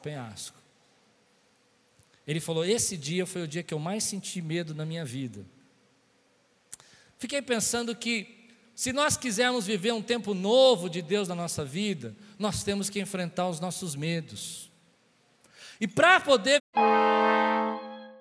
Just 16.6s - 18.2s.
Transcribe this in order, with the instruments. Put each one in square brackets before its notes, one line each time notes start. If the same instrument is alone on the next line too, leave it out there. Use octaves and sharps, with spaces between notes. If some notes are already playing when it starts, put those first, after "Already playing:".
[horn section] A3 [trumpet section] D#4 [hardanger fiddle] C5 [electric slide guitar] G#5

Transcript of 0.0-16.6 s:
penhasco. Ele falou: Esse dia foi o dia que eu mais senti medo na minha vida. Fiquei pensando que se nós quisermos viver um tempo novo de Deus na nossa vida, nós temos que enfrentar os nossos medos. E para poder